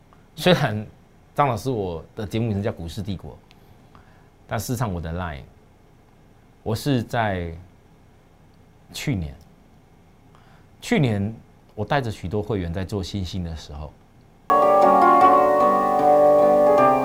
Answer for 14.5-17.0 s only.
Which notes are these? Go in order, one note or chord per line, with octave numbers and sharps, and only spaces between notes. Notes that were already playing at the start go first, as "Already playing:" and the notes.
Already playing: D3 G3 A#3 C#5
G4
G3 A#3 C#4 F#4
F4
D3 F#4
G3 B3
D3
G3 B3
G#4
C3 G4